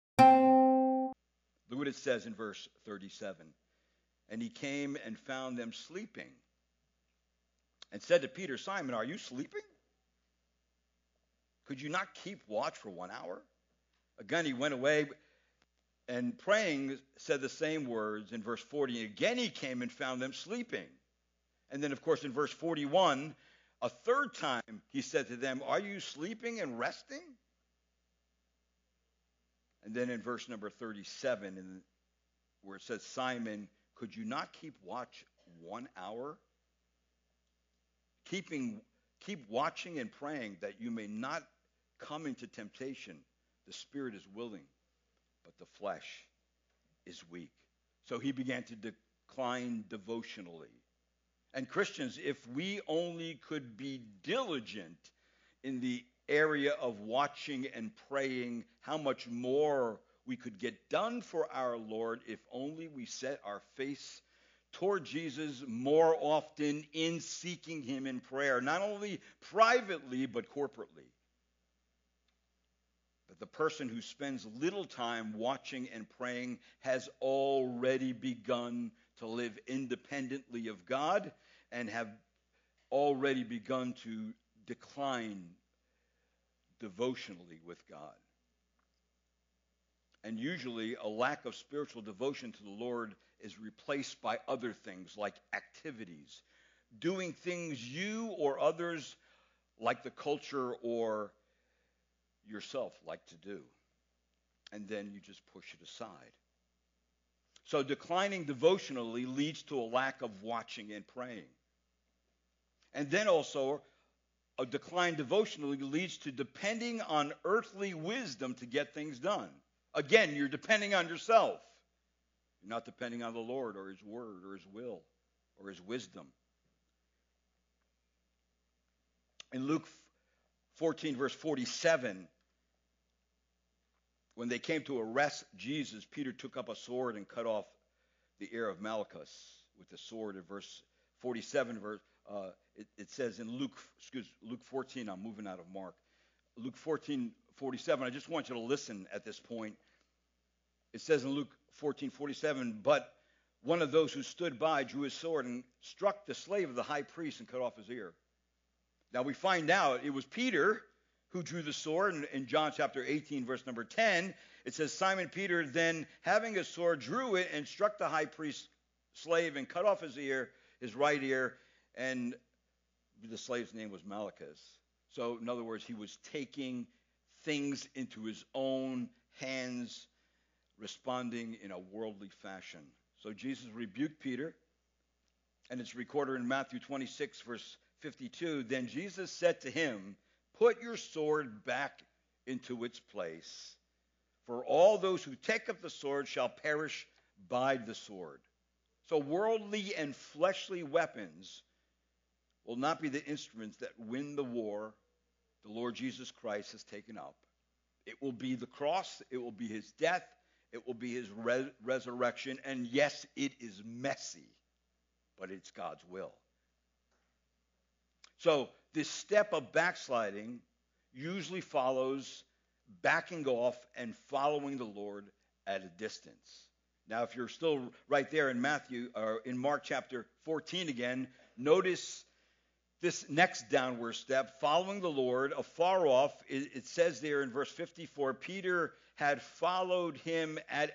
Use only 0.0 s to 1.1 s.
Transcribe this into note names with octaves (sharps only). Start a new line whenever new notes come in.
C4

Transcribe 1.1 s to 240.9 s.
Look what it says in verse 37. And he came and found them sleeping and said to Peter, Simon, are you sleeping? Could you not keep watch for one hour? Again, he went away and praying said the same words in verse 40. Again, he came and found them sleeping. And then, of course, in verse 41, a third time he said to them, Are you sleeping and resting? And then in verse number 37, in, where it says, Simon, could you not keep watch one hour? Keeping, keep watching and praying that you may not come into temptation. The spirit is willing, but the flesh is weak. So he began to decline devotionally. And Christians, if we only could be diligent in the area of watching and praying, how much more we could get done for our Lord if only we set our face toward Jesus more often in seeking Him in prayer, not only privately, but corporately. But the person who spends little time watching and praying has already begun to live independently of God and have already begun to decline devotionally with God. And usually, a lack of spiritual devotion to the Lord is replaced by other things like activities, doing things you or others, like the culture or yourself, like to do. And then you just push it aside. So, declining devotionally leads to a lack of watching and praying. And then also, a decline devotionally leads to depending on earthly wisdom to get things done. Again, you're depending on yourself. You're not depending on the Lord or His Word or His will or His wisdom. In Luke 14, verse 47, when they came to arrest Jesus, Peter took up a sword and cut off the ear of Malchus with the sword. In verse 47, verse, uh, it, it, says in Luke, excuse Luke 14. I'm moving out of Mark. Luke 14, 47. I just want you to listen at this point. It says in Luke 14, 47, but one of those who stood by drew his sword and struck the slave of the high priest and cut off his ear. Now we find out it was Peter who drew the sword. In, in John chapter 18, verse number 10, it says, Simon Peter then, having a sword, drew it and struck the high priest's slave and cut off his ear, his right ear, and the slave's name was Malchus. So, in other words, he was taking things into his own hands, responding in a worldly fashion. So, Jesus rebuked Peter, and it's recorded in Matthew 26, verse 52. Then Jesus said to him, Put your sword back into its place, for all those who take up the sword shall perish by the sword. So, worldly and fleshly weapons will not be the instruments that win the war the Lord Jesus Christ has taken up. It will be the cross, it will be his death, it will be his re- resurrection, and yes, it is messy, but it's God's will. So, this step of backsliding usually follows backing off and following the Lord at a distance. Now, if you're still right there in Matthew or in Mark chapter 14 again, notice this next downward step, following the Lord afar off. It, says there in verse 54 Peter had followed him at